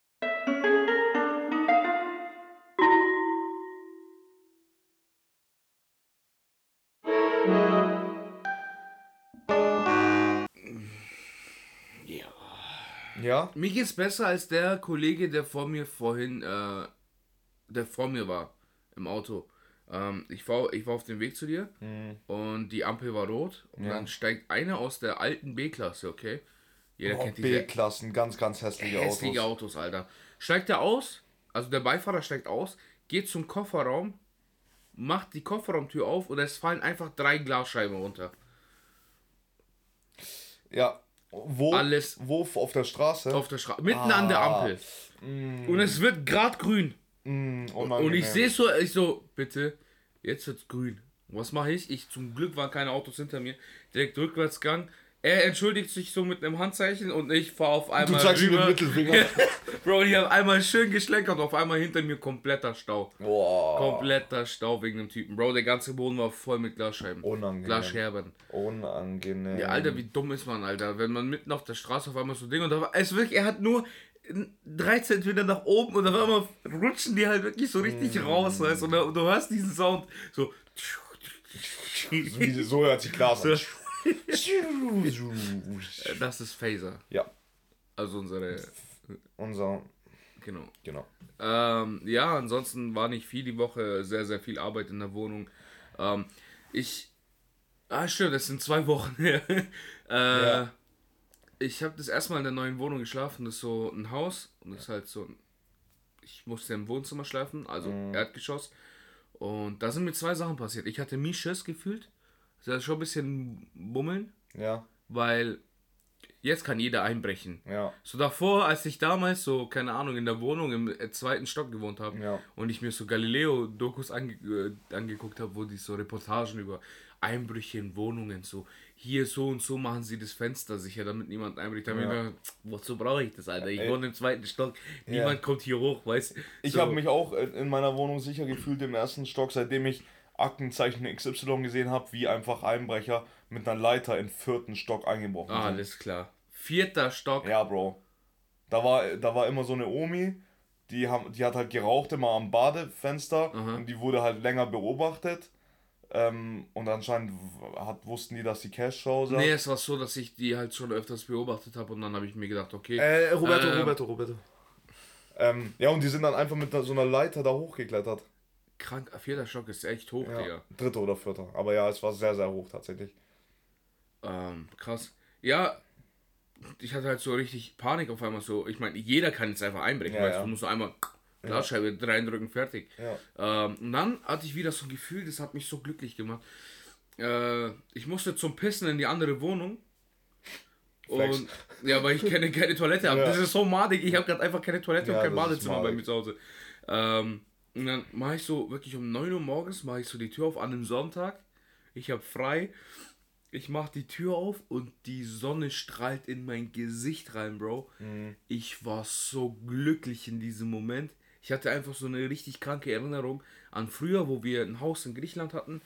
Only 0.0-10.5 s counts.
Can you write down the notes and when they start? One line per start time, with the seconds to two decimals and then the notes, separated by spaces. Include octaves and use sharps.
0.22 E5
0.47 C#4
0.64 G#4
0.88 A#4
1.14 D4
1.51 D#4
1.68 F5
1.84 F4
2.79 E4 F#4
7.06 E4 A4 A#4 C#5
7.47 F#3 G#3 E4 G#4 D#5
8.45 G5
9.49 G#3 D4 D5
9.86 G#2 F#4